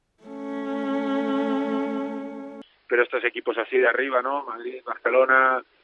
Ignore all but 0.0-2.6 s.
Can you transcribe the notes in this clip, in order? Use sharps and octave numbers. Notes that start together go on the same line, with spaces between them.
A3 C#4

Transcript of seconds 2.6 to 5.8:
pero estos equipos así de arriba, ¿no? Madrid, Barcelona,